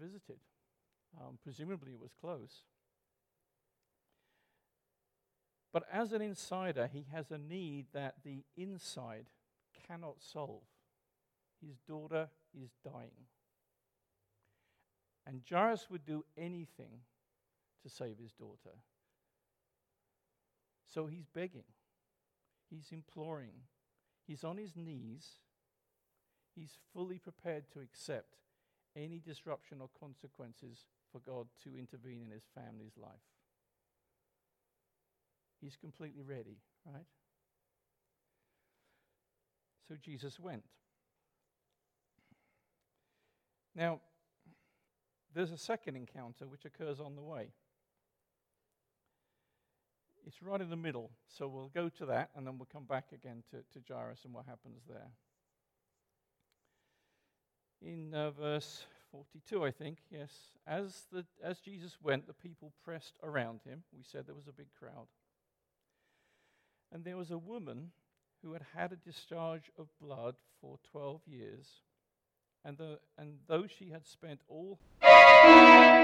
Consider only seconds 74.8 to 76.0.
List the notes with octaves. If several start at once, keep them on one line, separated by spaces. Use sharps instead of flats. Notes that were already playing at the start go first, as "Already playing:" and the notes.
C#5 D#5 F5 B5 C#6 D#6
B3 D#4 E4 C#5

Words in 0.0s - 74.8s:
visited. Um, presumably, it was close. But as an insider, he has a need that the inside cannot solve. His daughter is dying. And Jairus would do anything to save his daughter. So he's begging, he's imploring, he's on his knees, he's fully prepared to accept any disruption or consequences for God to intervene in his family's life. He's completely ready, right? So Jesus went. Now, there's a second encounter which occurs on the way. It's right in the middle, so we'll go to that and then we'll come back again to, to Jairus and what happens there. In uh, verse 42, I think, yes, as, the, as Jesus went, the people pressed around him. We said there was a big crowd. And there was a woman who had had a discharge of blood for 12 years. And, the, and though she had spent all